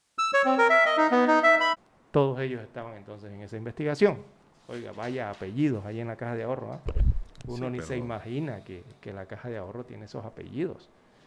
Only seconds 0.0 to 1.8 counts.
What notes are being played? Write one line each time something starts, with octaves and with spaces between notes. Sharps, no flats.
E6
C#5
C4
A#4
E5
D#5
D#4
B3
D#4
E5
B5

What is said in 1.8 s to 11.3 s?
Todos ellos estaban entonces en esa investigación. Oiga, vaya apellidos ahí en la caja de ahorro. ¿ah? Uno Sí, ni se imagina que, que la caja de ahorro tiene esos apellidos.